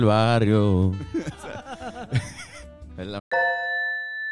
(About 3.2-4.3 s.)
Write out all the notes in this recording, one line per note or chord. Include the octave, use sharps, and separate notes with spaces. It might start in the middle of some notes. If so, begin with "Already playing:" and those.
C5 F5 A#5 A6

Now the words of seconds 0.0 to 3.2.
barrio. es la